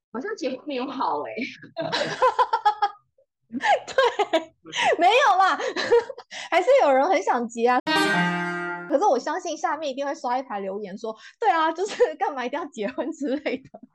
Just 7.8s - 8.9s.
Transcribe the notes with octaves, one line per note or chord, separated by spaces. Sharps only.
D#4
G4
G#3
F3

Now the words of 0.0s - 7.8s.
好像结婚没有好哎、欸。对，没有啦，还是有人很想结啊。